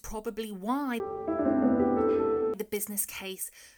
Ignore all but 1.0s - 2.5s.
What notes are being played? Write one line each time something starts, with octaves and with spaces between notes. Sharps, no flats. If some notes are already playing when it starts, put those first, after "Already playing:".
Already playing: G4 A4
E4
D4
C4
B3
G4
A4
A4